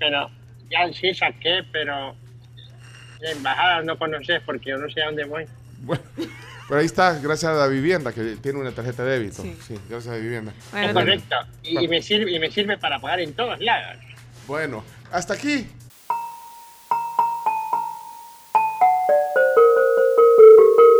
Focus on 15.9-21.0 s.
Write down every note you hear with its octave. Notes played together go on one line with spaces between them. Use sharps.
A#5
A#5
A#5
A5
A#5
A5
F#5
D5
C5
A#4
C5
C5
A#4
A4
G4
A#4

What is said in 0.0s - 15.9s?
pero ya sí saqué, pero la embajada no conoces porque yo no sé a dónde voy. Pero ahí está, gracias a la vivienda, que tiene una tarjeta de débito. Sí. Sí, gracias a la vivienda. es correcto. Y, y me sirve, y me sirve para pagar en todos lados. Bueno, hasta aquí,